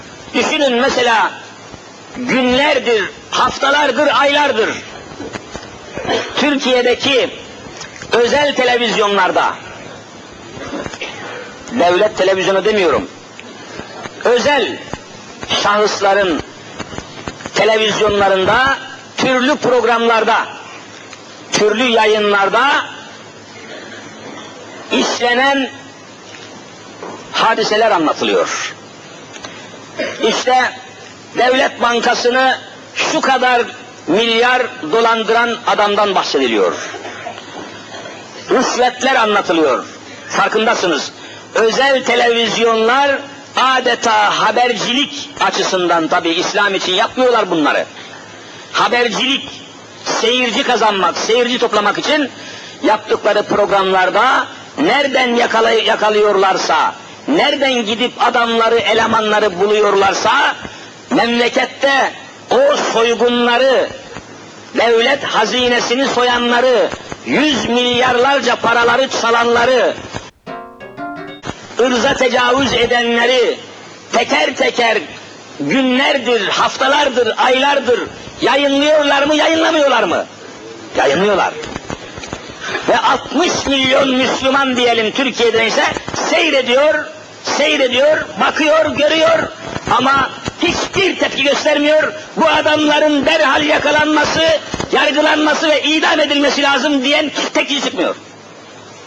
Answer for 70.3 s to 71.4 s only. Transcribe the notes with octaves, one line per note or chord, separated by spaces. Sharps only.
A#3 C4 E4 F#4 B4
B2 G3 C#5
D4 F4
E4 F#4 G4
C#5 F#5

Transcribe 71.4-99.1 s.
ırza tecavüz edenleri teker teker günlerdir, haftalardır, aylardır yayınlıyorlar mı, yayınlamıyorlar mı? Yayınlıyorlar. Ve 60 milyon Müslüman diyelim Türkiye'de ise seyrediyor, seyrediyor, bakıyor, görüyor ama hiçbir tepki göstermiyor. Bu adamların derhal yakalanması, yargılanması ve idam edilmesi lazım diyen tek kişi çıkmıyor.